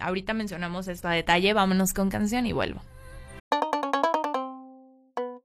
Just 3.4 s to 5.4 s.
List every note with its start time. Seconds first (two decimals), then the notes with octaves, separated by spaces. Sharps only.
3.52 D4
3.62 D#4
3.73 D4
3.83 C#4
3.93 C#4
4.03 E4
4.14 D#4
4.24 D4
4.34 C4
5.17 B3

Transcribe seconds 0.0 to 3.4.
Ahorita mencionamos esto a detalle, vámonos con canción y vuelvo.